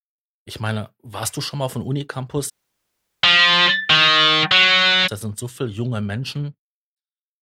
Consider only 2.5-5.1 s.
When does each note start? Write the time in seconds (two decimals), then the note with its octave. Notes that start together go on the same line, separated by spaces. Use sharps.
3.24 F3
3.90 D#3
4.52 F#3